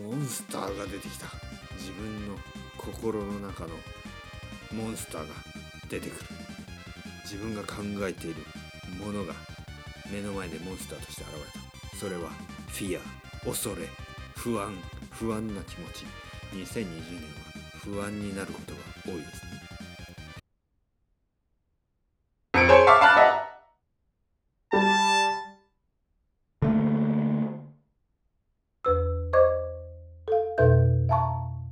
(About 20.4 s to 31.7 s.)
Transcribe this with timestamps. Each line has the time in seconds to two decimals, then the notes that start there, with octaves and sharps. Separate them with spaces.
22.54 F2 C#7 D7
22.68 G#4 C5 C#5 G#5
22.87 E5 F5 A5 C#6 D6
23.01 F5 A5 B5 F#6 A6
23.17 D#5 E5 F#5 A#5
24.73 G3 G4 A5
26.62 D3 A3 A#3
28.85 E2 B4 E6
29.33 C5 D5 D#5 C#6 D6 G#6
30.28 A4 F5
30.58 F2 B2 A4 B4 E5 G6
31.09 E5 F5 A5 A#5 C#6